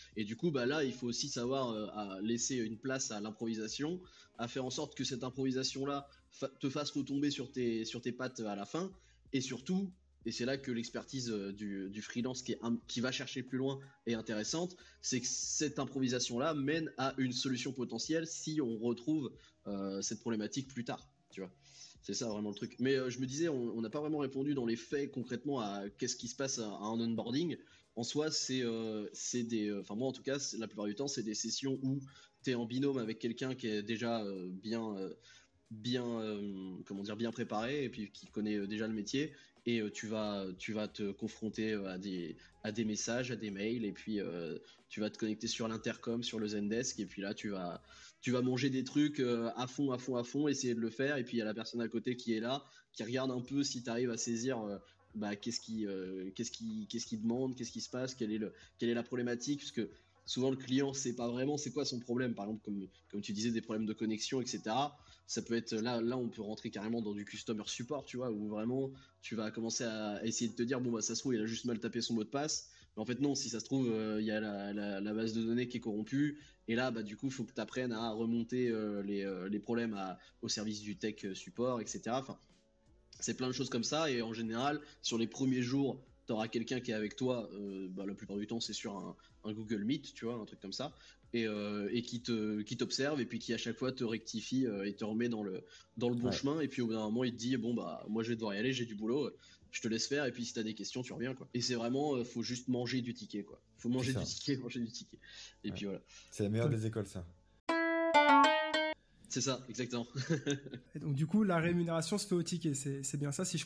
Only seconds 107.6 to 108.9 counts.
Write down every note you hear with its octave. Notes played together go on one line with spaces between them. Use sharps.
E4
D4
C#4
D#4
D#4